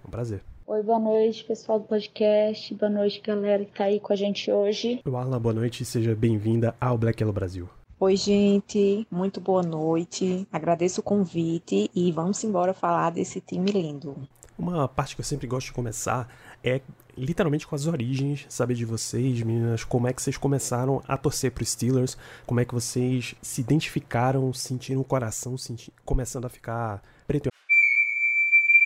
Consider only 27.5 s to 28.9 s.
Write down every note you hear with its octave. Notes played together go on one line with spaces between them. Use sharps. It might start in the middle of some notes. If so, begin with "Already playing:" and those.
D7
C#7
D7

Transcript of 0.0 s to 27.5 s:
Um prazer. Oi, boa noite, pessoal do podcast. Boa noite, galera que tá aí com a gente hoje. Arla, boa noite. Seja bem-vinda ao Black Hello Brasil. Oi, gente, muito boa noite. Agradeço o convite e vamos embora falar desse time lindo. Uma parte que eu sempre gosto de começar é literalmente com as origens, saber de vocês, meninas, como é que vocês começaram a torcer pro Steelers, como é que vocês se identificaram, sentiram o coração senti começando a ficar preto e